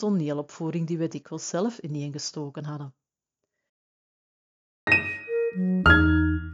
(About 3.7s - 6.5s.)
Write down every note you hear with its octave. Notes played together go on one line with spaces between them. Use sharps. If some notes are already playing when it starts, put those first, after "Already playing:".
A#6 D#7
A#4
F#3
E2 D#4 F6 G#6